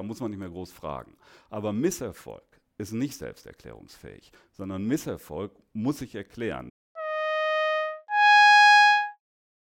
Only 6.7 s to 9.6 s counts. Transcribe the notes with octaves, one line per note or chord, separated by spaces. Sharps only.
D#5
G#5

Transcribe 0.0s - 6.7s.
muss man nicht mehr groß fragen. Aber Misserfolg ist nicht selbsterklärungsfähig, sondern Misserfolg muss ich erklären.